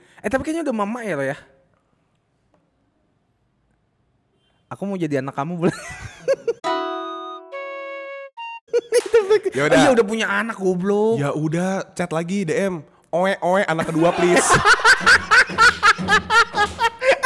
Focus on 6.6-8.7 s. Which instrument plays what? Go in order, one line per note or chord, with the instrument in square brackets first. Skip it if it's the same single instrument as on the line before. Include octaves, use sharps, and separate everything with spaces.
[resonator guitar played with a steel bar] E4 F#4 [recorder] D#6
[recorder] C#5
A#5